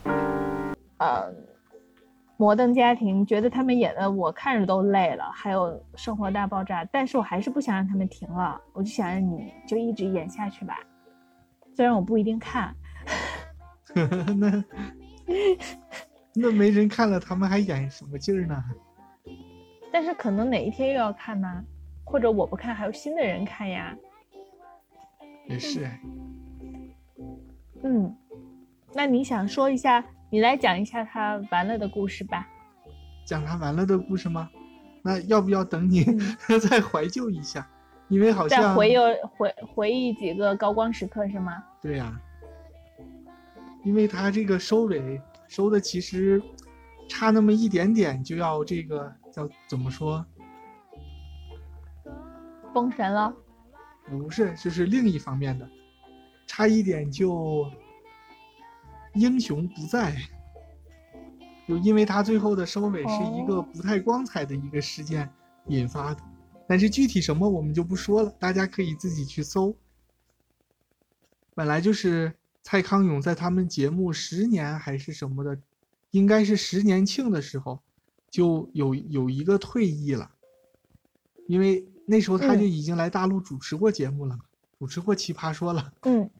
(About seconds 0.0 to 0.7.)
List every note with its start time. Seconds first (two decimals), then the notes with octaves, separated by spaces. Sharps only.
0.05 D3 G3 C#4 G4 A#4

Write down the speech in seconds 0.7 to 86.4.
呃，《摩登家庭》，觉得他们演的我看着都累了，还有《生活大爆炸》，但是我还是不想让他们停了，我就想让你就一直演下去吧。虽然我不一定看，那那没人看了，他们还演什么劲儿呢？但是可能哪一天又要看呢？或者我不看，还有新的人看呀。也是哎，嗯，那你想说一下，你来讲一下他完了的故事吧。讲他完了的故事吗？那要不要等你嗯 再怀旧一下？因为好再像回忆回回忆几个高光时刻是吗？对呀、因为他这个收尾收的其实差那么一点点，就要这个叫怎么说？封神了。不是，这是另一方面的，差一点就英雄不在，就因为他最后的收尾是一个哦不太光彩的一个事件引发的，但是具体什么我们就不说了，大家可以自己去搜。本来就是蔡康永在他们节目十年还是什么的，应该是十年庆的时候，就有有一个退役了，因为那时候他就嗯已经来大陆主持过节目了嘛，主持过《奇葩说》了，嗯。